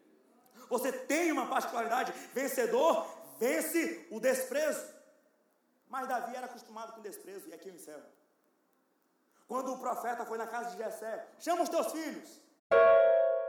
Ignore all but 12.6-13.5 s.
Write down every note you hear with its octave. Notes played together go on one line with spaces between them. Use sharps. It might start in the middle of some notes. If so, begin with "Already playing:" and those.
A#4 C5 C#5 E5